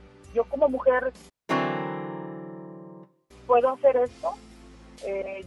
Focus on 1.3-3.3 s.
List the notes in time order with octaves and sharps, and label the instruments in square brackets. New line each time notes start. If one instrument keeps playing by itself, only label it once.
[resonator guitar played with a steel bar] D3 E3 F#3 C4 E4 A#4